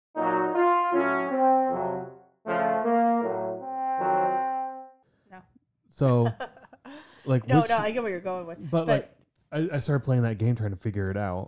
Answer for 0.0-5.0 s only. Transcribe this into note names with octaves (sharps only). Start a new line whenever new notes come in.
A#2 F#3 D#4
F4
A2 F#3 C#4
C4
F2 C3 F#3
F2 C#3 F3 A3
A#3
A2 F#3
C4
F2 D#3 F#3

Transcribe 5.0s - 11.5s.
No. So like, no, which- no, I get where you're going with. but, but- like I, I started playing that game trying to figure it out.